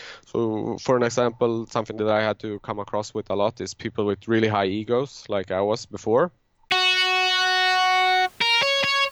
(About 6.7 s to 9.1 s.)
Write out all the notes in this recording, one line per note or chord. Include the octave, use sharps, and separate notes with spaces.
F#4
A#4
C#5
C#5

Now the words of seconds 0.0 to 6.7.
so for an example something that i had to come across with a lot is people with really high egos like i was before